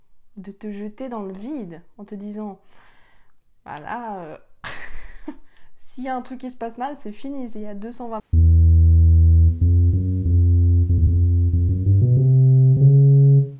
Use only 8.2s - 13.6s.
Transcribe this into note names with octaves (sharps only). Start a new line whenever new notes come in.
E2
F2
F#2
F2
F2
E2
F2
F2
F#2
G2
B2
C3
C3
C#3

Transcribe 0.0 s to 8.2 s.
de te jeter dans le vide en te disant, voilà, euh, s'il y a un truc qui se passe mal, c'est fini, il y a 220